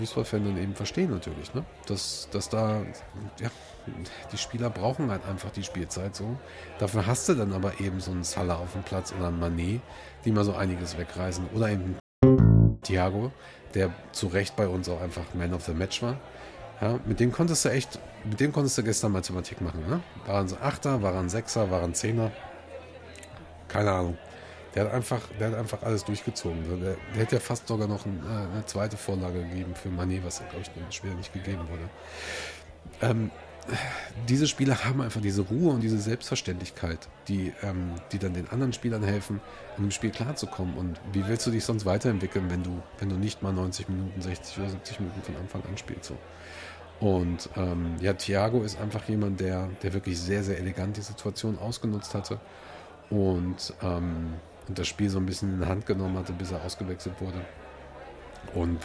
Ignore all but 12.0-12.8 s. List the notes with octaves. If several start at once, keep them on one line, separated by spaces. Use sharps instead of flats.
C3
A1